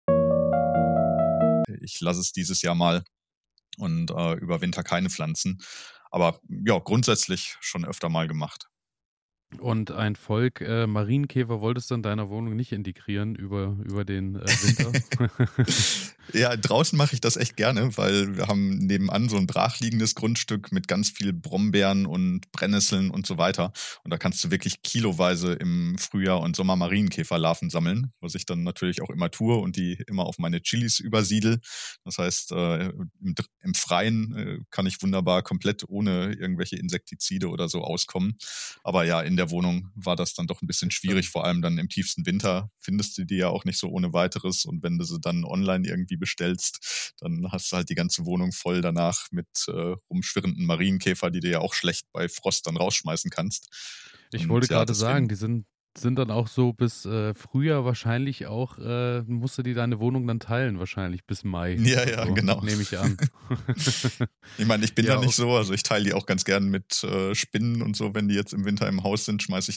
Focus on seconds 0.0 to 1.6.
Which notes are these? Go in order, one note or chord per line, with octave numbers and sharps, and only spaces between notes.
F2 E3 A#3 C#5
D5
F5
F2 E3 A#3 F5
E5
E5
E3 A#3 E5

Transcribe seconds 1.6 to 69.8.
ich lasse es dieses Jahr mal und äh, überwinter keine Pflanzen. Aber ja, grundsätzlich schon öfter mal gemacht. Und ein Volk äh, Marienkäfer wolltest du in deiner Wohnung nicht integrieren über, über den äh, Winter? ja, draußen mache ich das echt gerne, weil wir haben nebenan so ein brachliegendes Grundstück mit ganz viel Brombeeren und Brennnesseln und so weiter. Und da kannst du wirklich kiloweise im Frühjahr und Sommer Marienkäferlarven sammeln, was ich dann natürlich auch immer tue und die immer auf meine Chilis übersiedel. Das heißt, äh, im, im Freien äh, kann ich wunderbar komplett ohne irgendwelche Insektizide oder so auskommen. Aber ja, in der Wohnung war das dann doch ein bisschen schwierig, vor allem dann im tiefsten Winter findest du die ja auch nicht so ohne weiteres und wenn du sie dann online irgendwie bestellst, dann hast du halt die ganze Wohnung voll danach mit äh, rumschwirrenden Marienkäfer, die du ja auch schlecht bei Frost dann rausschmeißen kannst. Ich und, wollte ja, gerade sagen, die sind sind dann auch so bis äh, Frühjahr wahrscheinlich auch, äh, musst du die deine Wohnung dann teilen, wahrscheinlich bis Mai. Ja, ja, so, genau. Nehme ich an. ich meine, ich bin ja, da nicht so, also ich teile die auch ganz gern mit äh, Spinnen und so, wenn die jetzt im Winter im Haus sind, schmeiße ich